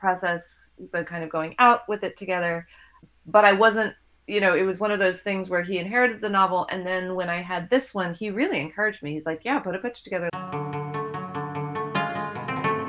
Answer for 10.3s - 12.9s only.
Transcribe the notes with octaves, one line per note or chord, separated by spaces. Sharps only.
F#3
D3
D3
A3
F#3
D3
D3
A3
G#3 F4
G#3
B2
C4
B2
A3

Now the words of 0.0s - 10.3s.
process, the kind of going out with it together. But I wasn't you know, it was one of those things where he inherited the novel. And then when I had this one, he really encouraged me. He's like, yeah, put a pitch together.